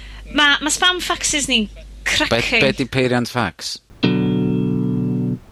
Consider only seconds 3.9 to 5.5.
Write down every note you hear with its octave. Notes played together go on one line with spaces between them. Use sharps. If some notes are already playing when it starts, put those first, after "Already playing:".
B2 D3 F#3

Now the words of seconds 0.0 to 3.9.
Mae ma' spam faxes ni'n cracking. Be', be 'di peiriant fax?